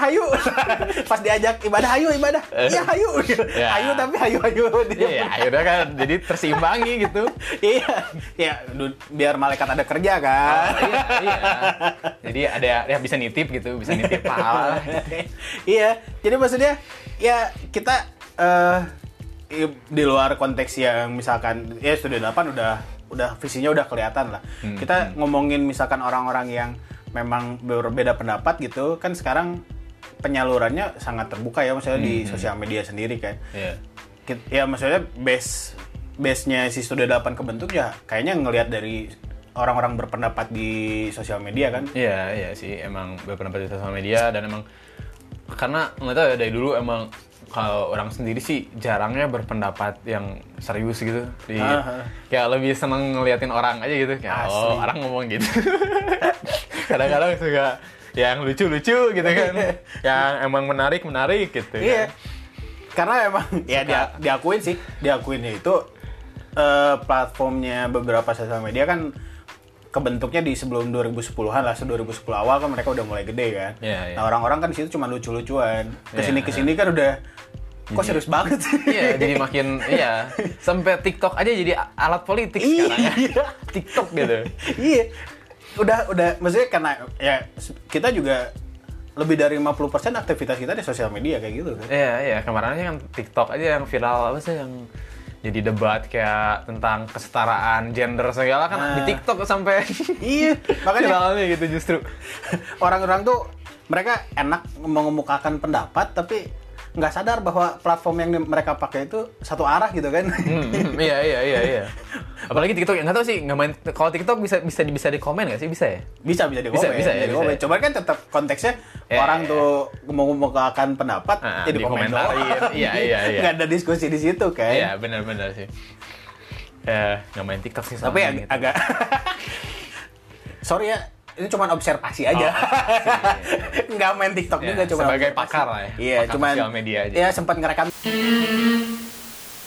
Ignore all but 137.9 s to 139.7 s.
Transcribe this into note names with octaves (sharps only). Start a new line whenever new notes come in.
A3
A#3
A3
A#3